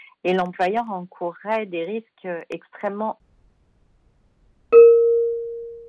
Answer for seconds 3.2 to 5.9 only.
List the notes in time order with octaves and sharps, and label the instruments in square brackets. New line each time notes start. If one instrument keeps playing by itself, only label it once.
[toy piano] A#4